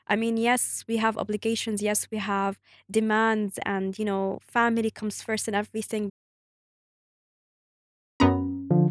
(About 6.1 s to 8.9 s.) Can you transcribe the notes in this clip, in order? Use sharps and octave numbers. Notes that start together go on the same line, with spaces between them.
F#2 B3 C#4 A#5
D3 F3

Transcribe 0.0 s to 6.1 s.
I mean, yes, we have obligations. Yes, we have demands, and you know, family comes first and everything.